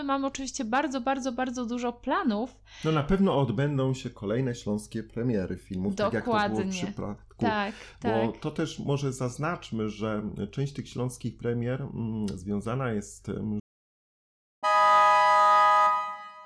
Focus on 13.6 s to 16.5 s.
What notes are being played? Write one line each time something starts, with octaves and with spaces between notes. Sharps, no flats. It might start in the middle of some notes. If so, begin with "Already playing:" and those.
D#5 G#5 B5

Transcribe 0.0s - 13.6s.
Mamy oczywiście bardzo, bardzo, bardzo dużo planów. No na pewno odbędą się kolejne śląskie premiery filmów, tak jak to było w Dokładnie. przypadku Tak, tak. Bo to też może zaznaczmy, że część tych śląskich premier mm, związana jest z tym,